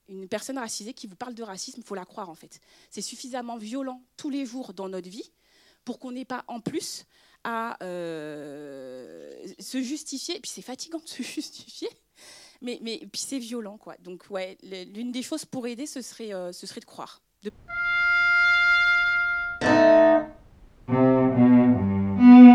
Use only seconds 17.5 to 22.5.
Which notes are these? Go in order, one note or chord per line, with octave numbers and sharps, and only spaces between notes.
F5
D3 A3 D#4
C3
B2
G2
B3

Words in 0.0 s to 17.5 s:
Une personne racisée qui vous parle de racisme, il faut la croire, en fait. C'est suffisamment violent tous les jours dans notre vie pour qu'on n'ait pas en plus à se justifier. Et puis c'est fatigant de se justifier mais, mais puis c'est violent, quoi. Donc, ouais, l'une des choses pour aider, ce serait, euh, ce serait de croire, de